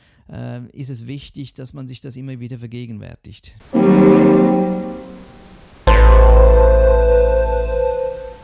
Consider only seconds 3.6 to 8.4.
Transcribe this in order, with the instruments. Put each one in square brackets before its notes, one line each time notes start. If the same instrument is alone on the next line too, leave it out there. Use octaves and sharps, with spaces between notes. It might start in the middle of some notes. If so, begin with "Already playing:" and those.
[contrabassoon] D#2 [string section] F#3 G3 [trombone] C4
[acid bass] A1 [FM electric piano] B4 C5 A5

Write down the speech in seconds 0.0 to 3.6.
äh, ist es wichtig, dass man sich das immer wieder vergegenwärtigt.